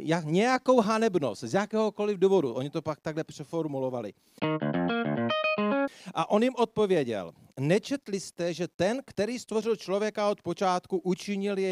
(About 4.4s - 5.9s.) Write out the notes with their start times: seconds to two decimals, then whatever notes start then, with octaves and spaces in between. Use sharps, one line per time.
4.43 D#3
4.62 D2
4.74 F2
4.89 A#3
5.05 D2
5.17 A#2
5.30 D#5
5.44 D#5
5.58 G#3
5.71 C#4